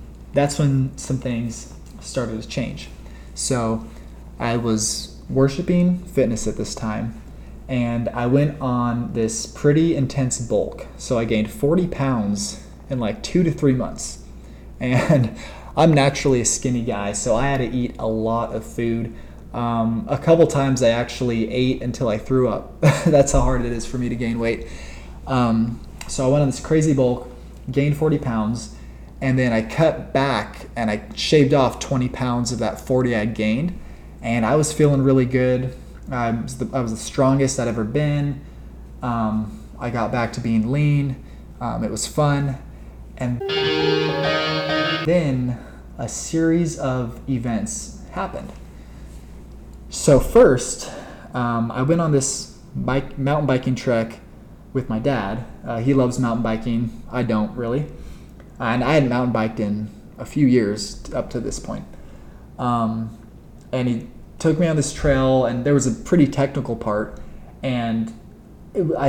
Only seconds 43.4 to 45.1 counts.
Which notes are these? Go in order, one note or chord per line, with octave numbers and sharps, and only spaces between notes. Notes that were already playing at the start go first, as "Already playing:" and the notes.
Already playing: G4
D#3
G4
D#3
G#4
C#5
D#3 D#5
C#5
D#3 D#5
E3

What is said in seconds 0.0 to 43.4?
that's when some things started to change. So I was worshiping fitness at this time, and I went on this pretty intense bulk. So I gained 40 pounds in like two to three months. And I'm naturally a skinny guy, so I had to eat a lot of food. Um, a couple times I actually ate until I threw up. That's how hard it is for me to gain weight. Um, so I went on this crazy bulk, gained 40 pounds, and then I cut back and I shaved off 20 pounds of that 40 I gained, and I was feeling really good. I was the, I was the strongest I'd ever been. Um, I got back to being lean. Um, it was fun, and